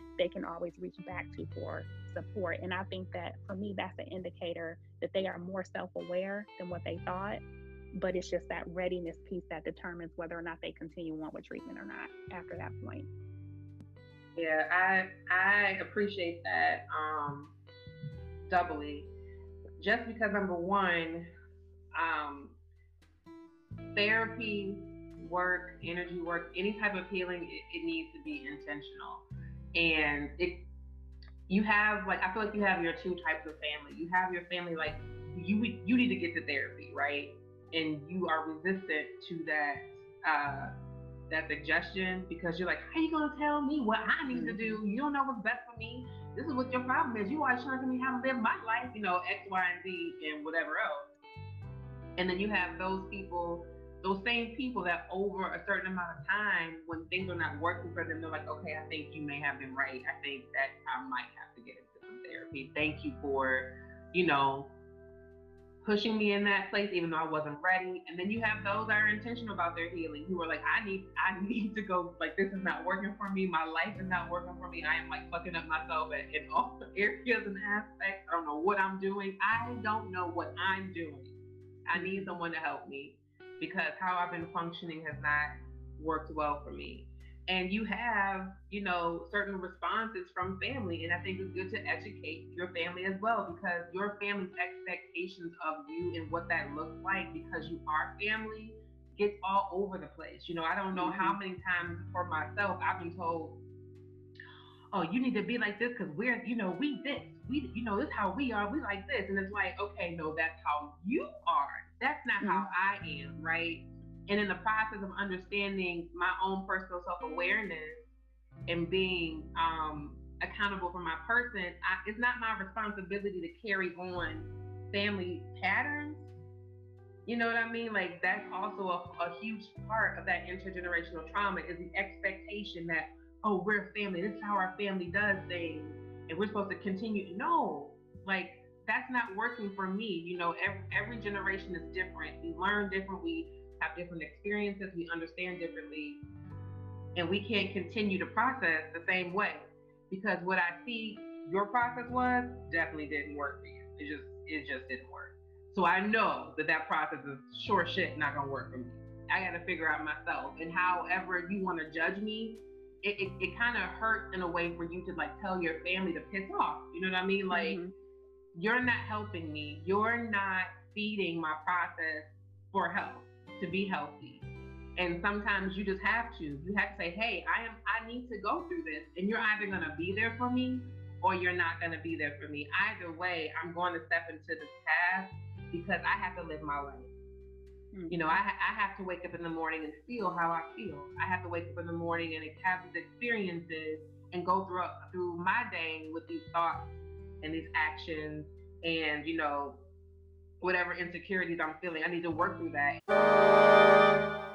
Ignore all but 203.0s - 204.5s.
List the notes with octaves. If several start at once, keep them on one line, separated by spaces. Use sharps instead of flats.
D#2 G#3 G4 D5 D#5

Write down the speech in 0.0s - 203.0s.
they can always reach back to for support. And I think that for me, that's an indicator that they are more self aware than what they thought. But it's just that readiness piece that determines whether or not they continue on with treatment or not after that point. Yeah, I I appreciate that um, doubly. Just because number one, um, therapy work, energy work, any type of healing, it, it needs to be intentional. And it you have like I feel like you have your two types of family. You have your family like you you need to get to therapy, right? And you are resistant to that uh that suggestion because you're like, how you gonna tell me what I need to do? You don't know what's best for me. This is what your problem is. You always trying to tell me how to live my life, you know, X, Y, and Z, and whatever else. And then you have those people, those same people that over a certain amount of time, when things are not working for them, they're like, okay, I think you may have been right. I think that I might have to get into some therapy. Thank you for, you know, pushing me in that place even though I wasn't ready. And then you have those that are intentional about their healing who are like, I need I need to go like this is not working for me. My life is not working for me. I am like fucking up myself in all areas and aspects. I don't know what I'm doing. I don't know what I'm doing. I need someone to help me because how I've been functioning has not worked well for me. and you have, you know, certain responses from family. And I think it's good to educate your family as well because your family's expectations of you and what that looks like because you are family gets all over the place. You know, I don't know mm-hmm. how many times for myself I've been told, oh, you need to be like this because we're, you know, we this, we, you know, this how we are, we like this. And it's like, okay, no, that's how you are. That's not mm-hmm. how I am, right? And in the process of understanding my own personal self awareness and being um, accountable for my person, I, it's not my responsibility to carry on family patterns. You know what I mean? Like that's also a, a huge part of that intergenerational trauma is the expectation that oh we're family. This is how our family does things, and we're supposed to continue. No, like that's not working for me. You know, every every generation is different. We learn different. We have different experiences, we understand differently, and we can't continue to process the same way. Because what I see your process was definitely didn't work for you. It just it just didn't work. So I know that that process is sure shit not gonna work for me. I got to figure out myself. And however you want to judge me, it, it, it kind of hurts in a way for you to like tell your family to piss off. You know what I mean? Like, mm-hmm. you're not helping me. You're not feeding my process for health to be healthy. And sometimes you just have to. You have to say, hey, I am I need to go through this. And you're either gonna be there for me or you're not gonna be there for me. Either way, I'm going to step into this path because I have to live my life. You know, I, I have to wake up in the morning and feel how I feel. I have to wake up in the morning and have these experiences and go through through my day with these thoughts and these actions and you know whatever insecurities I'm feeling. I need to work through that.